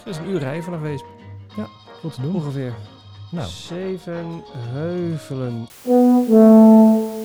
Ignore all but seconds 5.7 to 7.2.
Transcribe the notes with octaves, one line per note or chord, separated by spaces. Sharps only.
B3
A3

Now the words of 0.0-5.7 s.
Dat is een uur rijden vanaf Weesp. Goed te doen. Ongeveer. Nou, Zeven heuvelen.